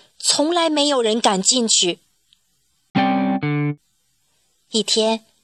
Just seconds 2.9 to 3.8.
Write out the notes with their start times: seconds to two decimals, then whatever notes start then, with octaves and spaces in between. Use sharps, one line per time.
2.96 G3 C4 C#4 D5 G5
3.43 D3